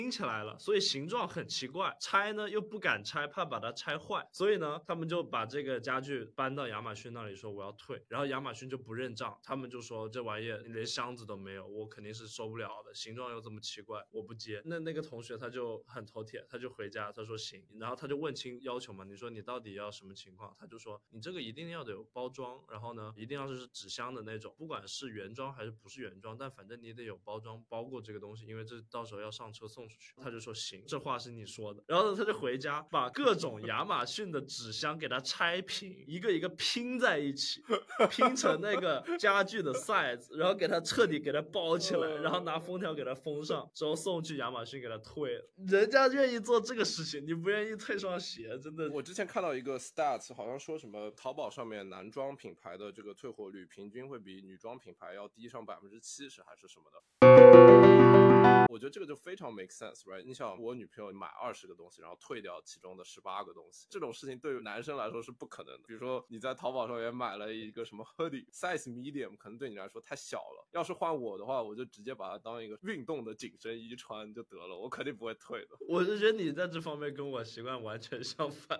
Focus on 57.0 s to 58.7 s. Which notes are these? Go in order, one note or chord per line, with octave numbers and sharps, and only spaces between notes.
B2 C5
B2 B4
B2 F4
G3 F4
G3
B2
G3
B2
B3